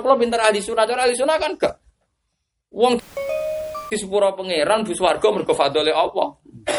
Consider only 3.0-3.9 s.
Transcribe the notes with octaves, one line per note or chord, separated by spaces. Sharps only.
C#5
D#5
D6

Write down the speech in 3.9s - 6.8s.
di sepuro pangeran bu swarga mergo fadole Allah.